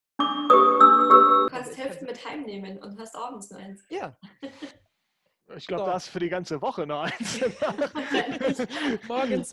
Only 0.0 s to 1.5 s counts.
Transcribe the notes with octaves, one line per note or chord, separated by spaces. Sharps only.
D4 D6
G4 B4 D#6
D4 E6
G4 B4 E6